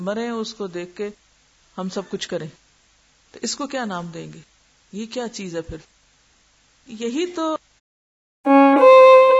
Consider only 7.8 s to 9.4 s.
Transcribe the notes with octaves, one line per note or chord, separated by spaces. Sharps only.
C#4
C5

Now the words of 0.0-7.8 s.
مرے اس کو دیکھ کے ہم سب کچھ کریں۔ تو اس کو کیا نام دیں گے؟ یہ کیا چیز ہے پھر؟ یہی تو